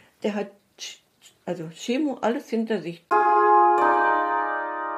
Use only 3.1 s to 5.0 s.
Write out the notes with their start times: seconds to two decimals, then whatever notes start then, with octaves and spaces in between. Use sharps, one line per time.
3.11 F4 G#4
3.78 D#4 D5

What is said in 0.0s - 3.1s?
der hat also Chemo, alles hinter sich.